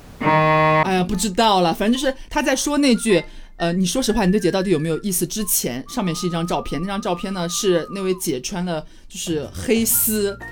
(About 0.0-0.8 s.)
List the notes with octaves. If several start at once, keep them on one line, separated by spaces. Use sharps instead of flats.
D#3